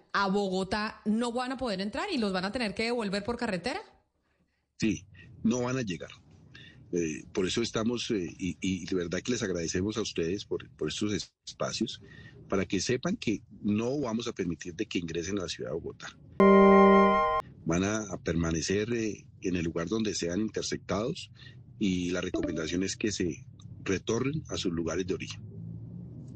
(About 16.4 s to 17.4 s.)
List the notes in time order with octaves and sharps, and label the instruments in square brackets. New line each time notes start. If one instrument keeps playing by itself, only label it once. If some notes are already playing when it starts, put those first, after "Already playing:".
Already playing: [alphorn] G3 [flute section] A#4 D#5 G5 C6